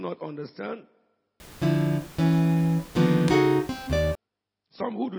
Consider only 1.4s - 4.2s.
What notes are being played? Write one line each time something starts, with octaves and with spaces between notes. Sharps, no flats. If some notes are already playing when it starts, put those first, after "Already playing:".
D3 F3 E4
E3 C#4
D3 D#3 F3 A#3 B3
C#3 D#4 F#4 G#4 A4 F#5
C4
D#2 D#3 D5